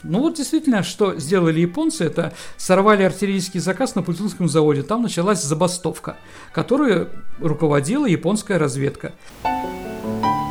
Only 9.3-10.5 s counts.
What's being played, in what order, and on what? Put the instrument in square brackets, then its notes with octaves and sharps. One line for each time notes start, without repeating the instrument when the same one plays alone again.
[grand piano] C4 F#5 A5
F#3
A3
A2
D2 G5 B5